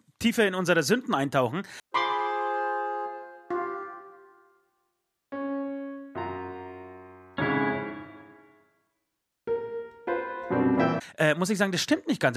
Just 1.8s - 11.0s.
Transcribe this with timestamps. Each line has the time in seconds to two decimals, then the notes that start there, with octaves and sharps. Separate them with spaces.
1.94 F4 G#4 C5 B5 C6 D6
3.50 F4 G4
5.32 C#4
6.15 F#2 F4 A#5
7.38 F2 G#2 C#3 C#4 E4
9.47 A#4
10.07 F4 B4 C5
10.50 F#2 B2 G3 C4 D4
10.77 A#2 E3 F4 E5 G5 E6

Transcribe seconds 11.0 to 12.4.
äh, muss ich sagen, das stimmt nicht ganz.